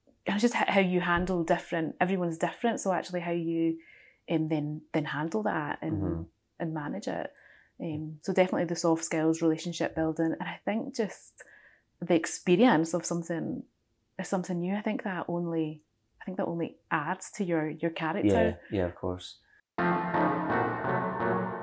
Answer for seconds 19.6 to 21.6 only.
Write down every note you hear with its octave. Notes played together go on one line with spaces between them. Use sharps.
F3 A3 C4 F4
C#3 F3 A3 D#4
A#2 A3 C4 F#4
C3 F#3 A3
A#2 F#3 A3